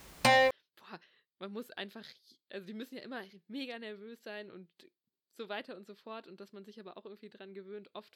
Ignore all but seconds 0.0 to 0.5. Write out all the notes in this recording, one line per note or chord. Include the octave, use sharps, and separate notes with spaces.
C4